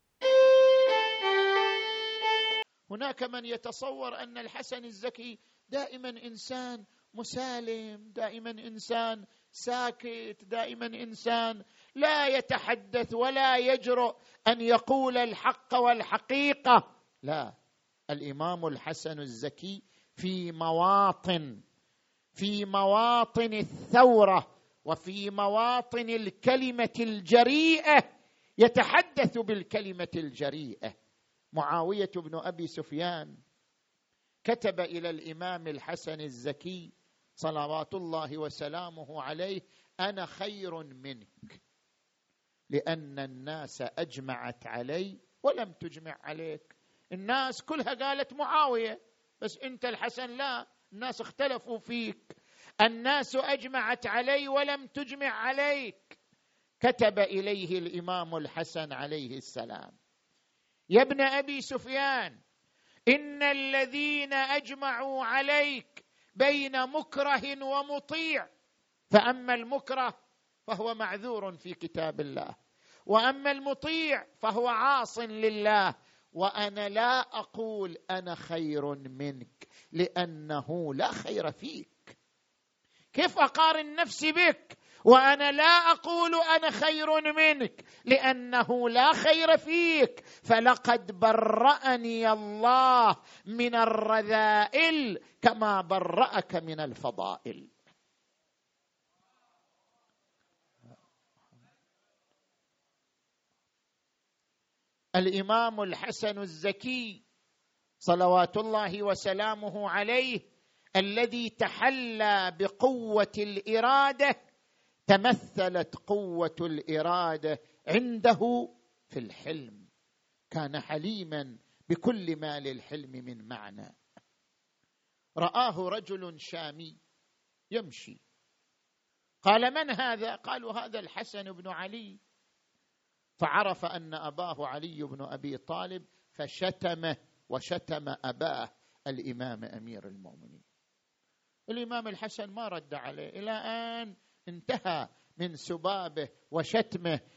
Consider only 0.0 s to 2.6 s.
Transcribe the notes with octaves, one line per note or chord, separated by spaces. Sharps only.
C5
A4
G4
A4
A4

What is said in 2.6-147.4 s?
هناك من يتصور أن الحسن الزكي دائما إنسان مسالم دائما إنسان ساكت دائما إنسان لا يتحدث ولا يجرؤ أن يقول الحق والحقيقة. لا الإمام الحسن الزكي في مواطن في مواطن الثورة وفي مواطن الكلمة الجريئة يتحدث بالكلمة الجريئة. معاوية بن أبي سفيان كتب إلى الإمام الحسن الزكي صلوات الله وسلامه عليه أنا خير منك لأن الناس أجمعت علي ولم تجمع عليك. الناس كلها قالت معاوية بس أنت الحسن لا الناس اختلفوا فيك الناس أجمعت علي ولم تجمع عليك. كتب إليه الإمام الحسن عليه السلام. يا ابن أبي سفيان إن الذين أجمعوا عليك بين مكره ومطيع فأما المكره فهو معذور في كتاب الله وأما المطيع فهو عاص لله وأنا لا أقول أنا خير منك لأنه لا خير فيك. كيف أقارن نفسي بك؟ وأنا لا أقول أنا خير منك لأنه لا خير فيك. فلقد برأني الله من الرذائل كما برأك من الفضائل. الإمام الحسن الزكي صلوات الله وسلامه عليه الذي تحلى بقوة الإرادة تمثلت قوة الإرادة عنده في الحلم. كان حليما بكل ما للحلم من معنى. رآه رجل شامي يمشي. قال من هذا؟ قالوا هذا الحسن بن علي. فعرف أن أباه علي بن أبي طالب فشتمه وشتم أباه الإمام أمير المؤمنين. الإمام الحسن ما رد عليه. إلى آن انتهى من سبابه وشتمه